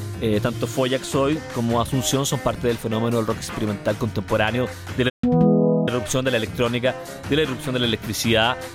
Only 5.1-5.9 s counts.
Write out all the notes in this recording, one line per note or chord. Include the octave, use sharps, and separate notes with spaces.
B3
E3
G#3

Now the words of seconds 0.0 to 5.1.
eh, tanto Foyaxoid como Asunción son parte del fenómeno del rock experimental contemporáneo, de la